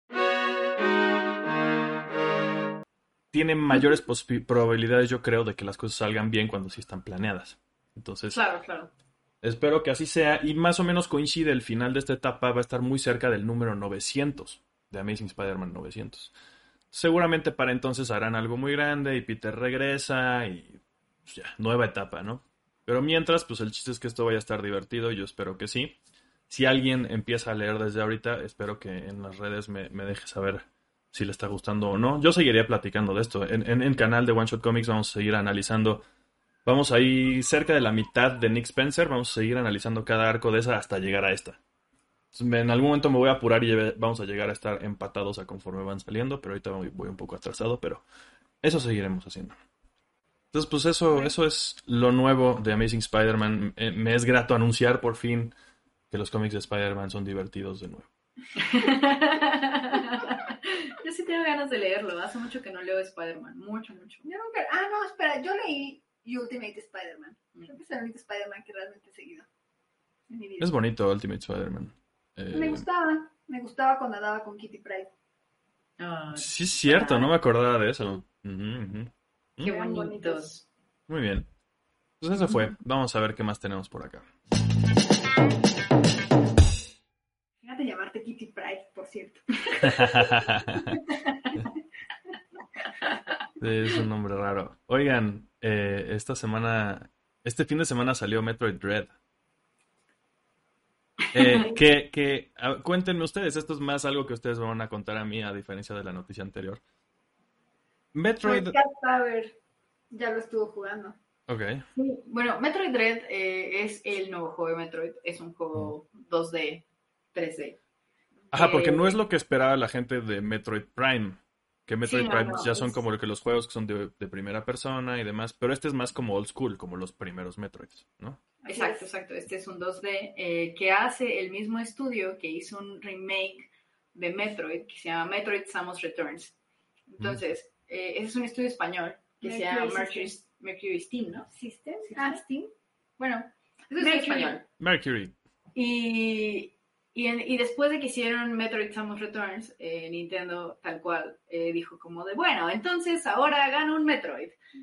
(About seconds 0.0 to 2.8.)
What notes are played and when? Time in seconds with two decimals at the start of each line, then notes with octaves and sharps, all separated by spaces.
0.13 B3 F#4 C#5
0.77 G#3 D#4 F#4
1.43 D#3 A#3 D#4
2.08 D#3 G#3 D#4 A#4 C#5